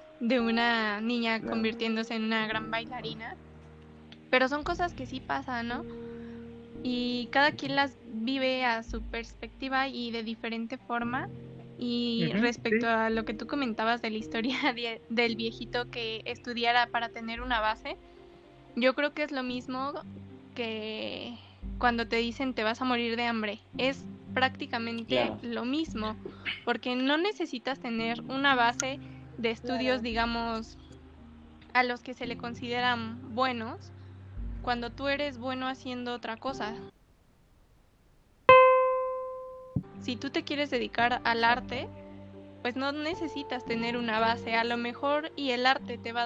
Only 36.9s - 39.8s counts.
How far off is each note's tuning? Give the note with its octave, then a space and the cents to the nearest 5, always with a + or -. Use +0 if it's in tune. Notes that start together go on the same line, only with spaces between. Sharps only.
C5 -25